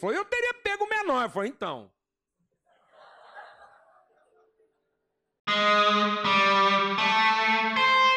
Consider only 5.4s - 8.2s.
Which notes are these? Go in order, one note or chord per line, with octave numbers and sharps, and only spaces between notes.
G#3
G3
A3
C5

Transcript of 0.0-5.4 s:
falou, eu teria pego o menor. Falei, então.